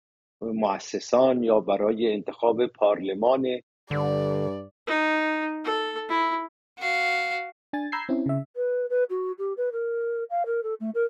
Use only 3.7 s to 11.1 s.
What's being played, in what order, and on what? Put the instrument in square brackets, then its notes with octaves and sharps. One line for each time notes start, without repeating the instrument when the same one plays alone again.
[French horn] G2 [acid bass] D3 [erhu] D5
[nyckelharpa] D#4
A4
E4
[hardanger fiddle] F#4 F5
[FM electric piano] D4 G#5 A6
A#5 B5 E6 G6 G#6 C7
C4 C#4 E4
C#3 E5
[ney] B4
B4
F#4
G4
B4
A#4
F5
A#4
A4
A3
A#4